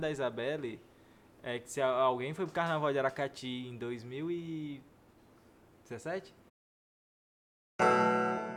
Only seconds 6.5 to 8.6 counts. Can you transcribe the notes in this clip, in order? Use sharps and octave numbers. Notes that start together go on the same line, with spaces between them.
B2 F#3 A3 E4 A4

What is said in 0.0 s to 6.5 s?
da Isabelle é que se alguém foi pro Carnaval de Aracati em 2017,